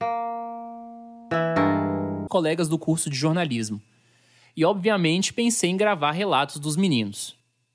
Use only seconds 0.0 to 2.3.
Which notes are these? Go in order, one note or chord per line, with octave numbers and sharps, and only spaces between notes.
A#3
E3 E4
G2 G#3 A4 A#4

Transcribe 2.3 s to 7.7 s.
colegas do curso de jornalismo. E, obviamente, pensei em gravar relatos dos meninos.